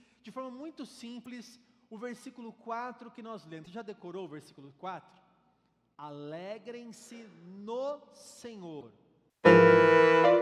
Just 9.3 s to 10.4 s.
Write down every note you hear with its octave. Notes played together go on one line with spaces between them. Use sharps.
G#2 E3 F3 A#4 F6
F4 D5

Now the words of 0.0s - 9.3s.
de forma muito simples o versículo 4 que nós lemos. Você já decorou o versículo 4? Alegrem-se no Senhor.